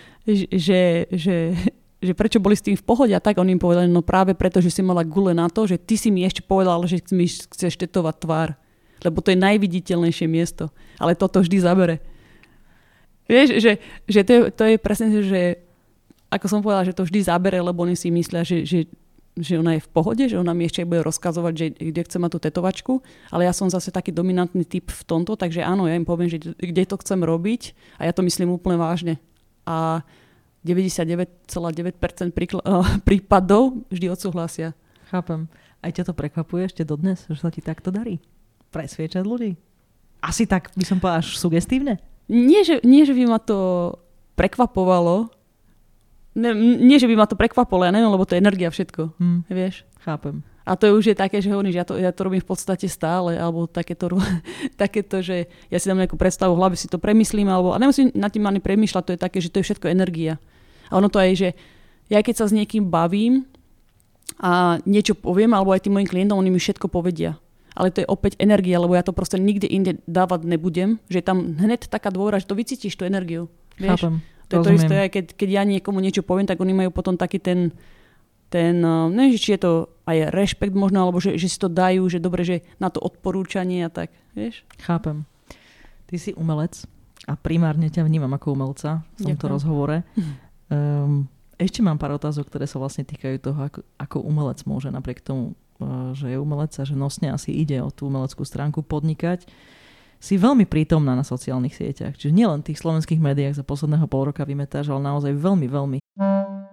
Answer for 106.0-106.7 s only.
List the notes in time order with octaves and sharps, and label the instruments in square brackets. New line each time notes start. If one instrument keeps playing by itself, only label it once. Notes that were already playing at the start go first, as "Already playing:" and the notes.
[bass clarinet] G3